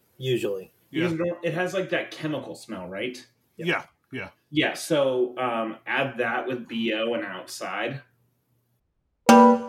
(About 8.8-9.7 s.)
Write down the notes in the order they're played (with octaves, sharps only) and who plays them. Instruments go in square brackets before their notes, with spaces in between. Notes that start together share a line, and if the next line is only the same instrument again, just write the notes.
[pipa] G3 [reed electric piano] A#3 [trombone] B4